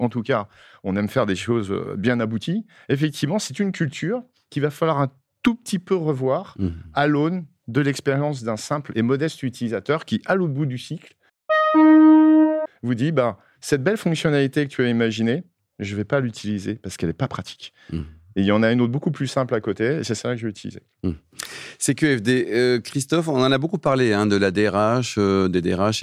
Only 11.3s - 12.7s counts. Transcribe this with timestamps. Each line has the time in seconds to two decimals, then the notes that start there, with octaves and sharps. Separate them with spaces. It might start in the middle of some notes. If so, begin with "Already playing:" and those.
11.49 D#5
11.74 D#4